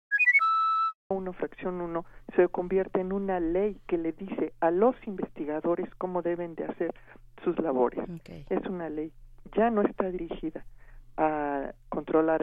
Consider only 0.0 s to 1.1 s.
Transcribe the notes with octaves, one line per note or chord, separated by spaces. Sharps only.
G#6
D#7
B6
C#7
E6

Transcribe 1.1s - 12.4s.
1, fracción 1, se convierte en una ley que le dice a los investigadores cómo deben de hacer sus labores. Es una ley, ya no está dirigida a controlar